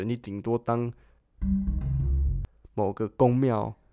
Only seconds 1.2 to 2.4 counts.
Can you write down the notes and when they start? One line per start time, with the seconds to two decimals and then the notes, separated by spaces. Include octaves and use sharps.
1.42 G3
1.67 D#3
1.81 C2
2.00 C#2
2.25 F#1